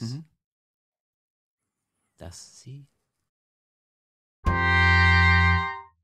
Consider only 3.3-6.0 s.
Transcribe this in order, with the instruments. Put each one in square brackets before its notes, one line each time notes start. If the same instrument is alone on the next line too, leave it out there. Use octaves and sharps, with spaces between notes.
[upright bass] F2 [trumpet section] G4 A#5 C6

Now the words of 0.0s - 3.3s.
Mhm. dass sie